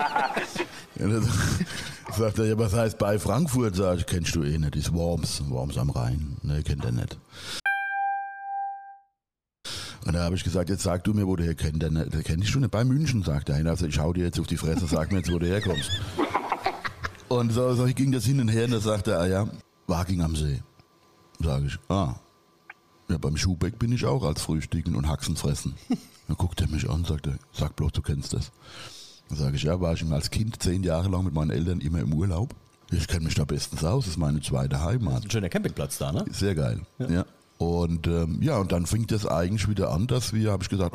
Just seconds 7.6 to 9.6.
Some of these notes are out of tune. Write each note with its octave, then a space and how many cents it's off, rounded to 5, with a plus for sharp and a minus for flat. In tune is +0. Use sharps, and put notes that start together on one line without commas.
G5 +20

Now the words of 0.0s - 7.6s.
Dann sagt er, ja, was heißt bei Frankfurt? Sag ich, kennst du eh nicht, ist Worms, Worms am Rhein. Ne, kennt er nicht.